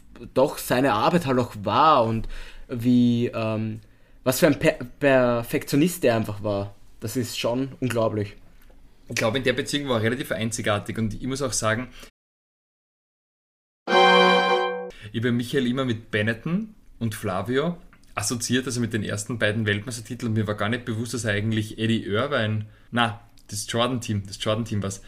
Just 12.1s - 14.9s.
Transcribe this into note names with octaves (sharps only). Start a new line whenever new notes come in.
F#3 B4 G5 C6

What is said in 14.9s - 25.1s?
ich habe Michael immer mit Benetton und Flavio assoziiert, also mit den ersten beiden Weltmeistertiteln. Mir war gar nicht bewusst, dass eigentlich Eddie Irvine, na, das Jordan-Team, das Jordan-Team, was